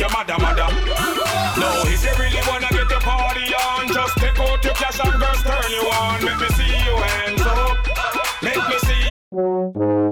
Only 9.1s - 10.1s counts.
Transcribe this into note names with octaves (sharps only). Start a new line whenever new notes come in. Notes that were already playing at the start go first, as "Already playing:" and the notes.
F#3
G#2